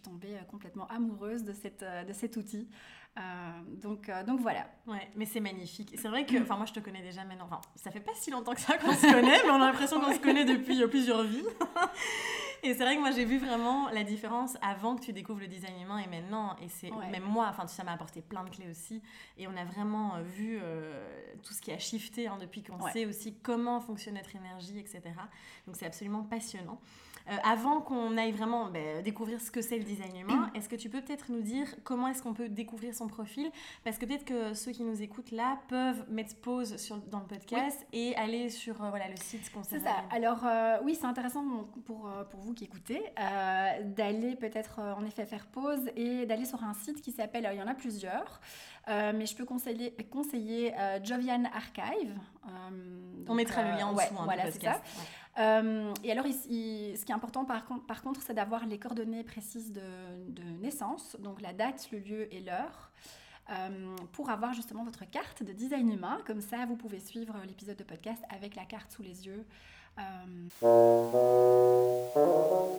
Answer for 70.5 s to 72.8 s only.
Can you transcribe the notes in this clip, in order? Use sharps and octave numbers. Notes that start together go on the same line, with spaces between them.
A#2
B2
D3
F3
D#3
F#3